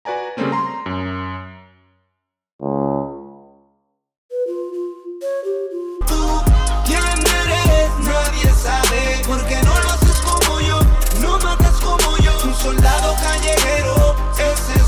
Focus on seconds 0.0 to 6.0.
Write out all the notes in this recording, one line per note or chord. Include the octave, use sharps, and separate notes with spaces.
F#4 B4 D5 G#5 A#5
C#3 G3 A3 A#3 C4 C#4
A#5 C6
F#2
C#2
B4
F4
F4
C#5
G4
F4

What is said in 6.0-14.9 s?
tú, Nadie sabe, porque no lo haces como yo, no matas como yo, un soldado callejero, ese